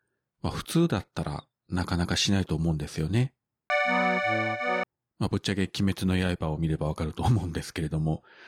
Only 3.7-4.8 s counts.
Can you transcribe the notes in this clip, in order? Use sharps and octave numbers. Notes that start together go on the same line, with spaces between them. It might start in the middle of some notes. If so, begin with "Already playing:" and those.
Already playing: D5 F#5
F#3 B3
A2
F#3 B3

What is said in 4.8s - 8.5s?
まあぶっちゃけ鬼滅の刃を見ればわかると思うんですけれども、